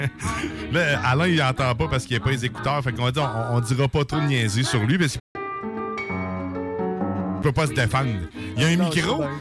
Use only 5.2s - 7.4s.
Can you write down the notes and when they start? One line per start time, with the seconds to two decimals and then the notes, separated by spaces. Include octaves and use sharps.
5.35 G4
5.63 A3
5.77 G4
5.98 C#7
6.10 F#2
6.39 C#4
6.55 A4
6.79 F#3
7.01 G2
7.18 F#2